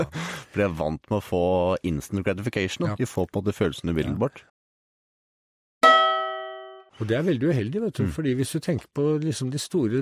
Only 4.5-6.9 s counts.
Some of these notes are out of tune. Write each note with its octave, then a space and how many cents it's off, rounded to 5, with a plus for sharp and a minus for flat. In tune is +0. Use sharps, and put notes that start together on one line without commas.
G4 -45 E5 -35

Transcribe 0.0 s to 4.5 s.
For jeg er vant med å få instant gratification. Ja. De får på en måte følelsen umiddelbart.